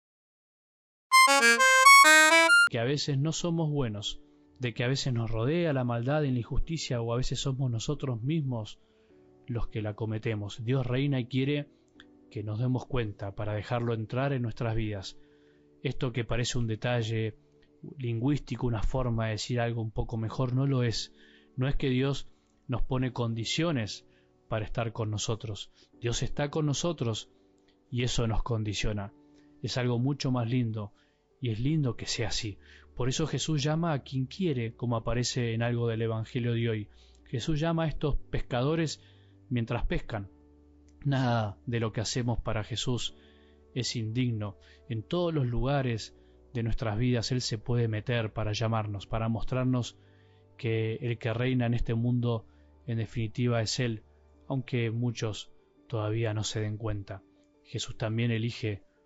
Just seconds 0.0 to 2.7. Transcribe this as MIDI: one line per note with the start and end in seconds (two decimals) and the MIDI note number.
1.13 1.25 84
1.28 1.40 61
1.41 1.53 58
1.59 1.84 72
1.85 1.99 85
2.04 2.30 63
2.30 2.44 64
2.48 2.65 89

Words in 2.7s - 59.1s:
que a veces no somos buenos, de que a veces nos rodea la maldad y la injusticia o a veces somos nosotros mismos los que la cometemos. Dios reina y quiere que nos demos cuenta para dejarlo entrar en nuestras vidas. Esto que parece un detalle lingüístico, una forma de decir algo un poco mejor, no lo es. No es que Dios nos pone condiciones para estar con nosotros. Dios está con nosotros y eso nos condiciona. Es algo mucho más lindo y es lindo que sea así. Por eso Jesús llama a quien quiere, como aparece en algo del Evangelio de hoy. Jesús llama a estos pescadores mientras pescan. Nada de lo que hacemos para Jesús es indigno. En todos los lugares de nuestras vidas Él se puede meter para llamarnos, para mostrarnos que el que reina en este mundo en definitiva es Él, aunque muchos todavía no se den cuenta. Jesús también elige